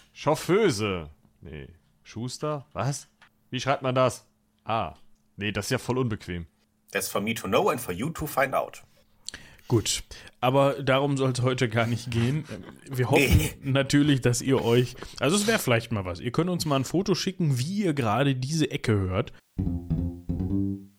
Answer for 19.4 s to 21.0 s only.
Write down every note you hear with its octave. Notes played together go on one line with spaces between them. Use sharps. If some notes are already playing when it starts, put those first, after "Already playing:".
F#2
F2
E2
F2
F2
F#2
G2